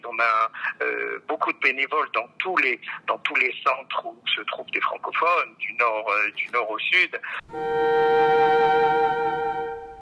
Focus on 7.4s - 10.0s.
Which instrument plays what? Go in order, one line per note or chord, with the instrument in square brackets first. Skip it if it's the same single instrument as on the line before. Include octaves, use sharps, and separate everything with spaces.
[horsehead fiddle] A#4 G5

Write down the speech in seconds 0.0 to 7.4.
On a beaucoup de bénévoles dans tous les dans tous les centres où se trouvent des francophones du nord du nord au sud,